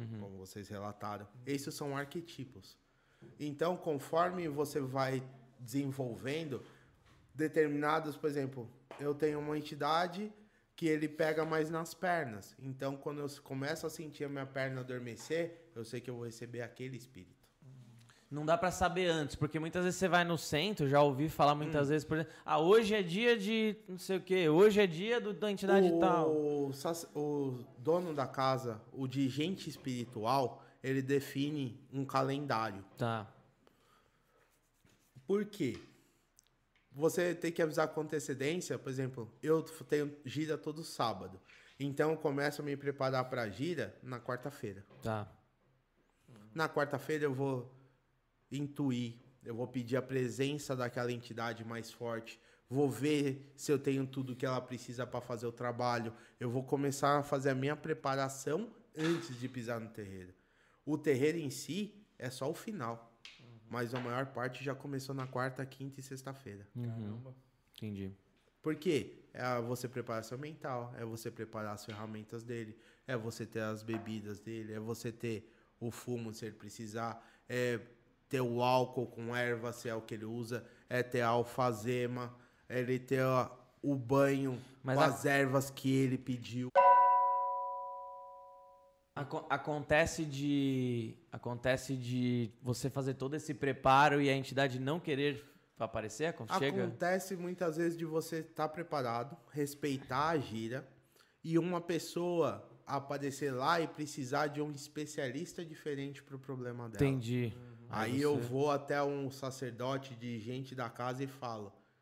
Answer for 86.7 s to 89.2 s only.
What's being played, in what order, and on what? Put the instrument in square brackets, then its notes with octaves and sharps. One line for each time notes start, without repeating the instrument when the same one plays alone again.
[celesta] C#5 F#5 B5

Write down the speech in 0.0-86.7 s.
como vocês relataram. Esses são arquetipos. Então, conforme você vai desenvolvendo determinados, por exemplo, eu tenho uma entidade que ele pega mais nas pernas. Então, quando eu começo a sentir a minha perna adormecer, eu sei que eu vou receber aquele espírito. Não dá pra saber antes, porque muitas vezes você vai no centro, já ouvi falar muitas vezes, por exemplo, ah, hoje é dia de não sei o quê, hoje é dia do, da entidade tal. o, sac- o dono da casa, o dirigente espiritual, ele define um calendário. Tá. Por quê? Você tem que avisar com antecedência, por exemplo, eu tenho gira todo sábado. Então eu começo a me preparar para a gira na quarta-feira. Tá. Na quarta-feira eu vou intuir, eu vou pedir a presença daquela entidade mais forte, vou ver se eu tenho tudo que ela precisa para fazer o trabalho, eu vou começar a fazer a minha preparação antes de pisar no terreiro. O terreiro em si é só o final, mas a maior parte já começou na quarta, quinta e sexta-feira. Caramba. Entendi. Por quê? É você preparar seu mental, é você preparar as ferramentas dele, é você ter as bebidas dele, é você ter o fumo se ele precisar, é ter o álcool com erva se é o que ele usa, é ter a alfazema, é ele ter a- o banho Mas com a- as ervas que ele pediu.